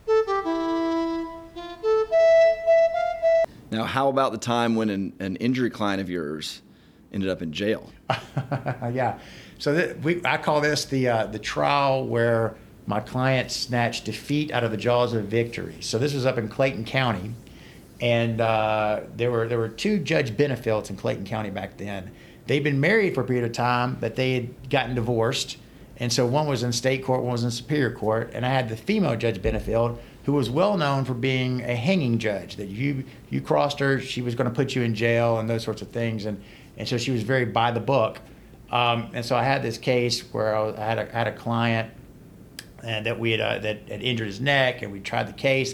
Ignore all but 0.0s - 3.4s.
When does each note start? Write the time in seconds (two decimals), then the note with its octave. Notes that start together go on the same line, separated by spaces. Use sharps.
0.07 A4
0.26 G4
0.44 E4
1.55 F4
1.82 A4
2.10 E5
2.66 E5
2.93 F5
3.21 E5